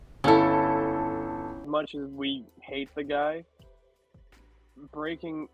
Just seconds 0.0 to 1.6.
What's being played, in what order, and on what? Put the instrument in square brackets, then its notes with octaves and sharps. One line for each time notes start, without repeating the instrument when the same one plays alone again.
[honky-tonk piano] G1 A4 [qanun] C#4 E4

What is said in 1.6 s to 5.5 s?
much as we hate the guy, breaking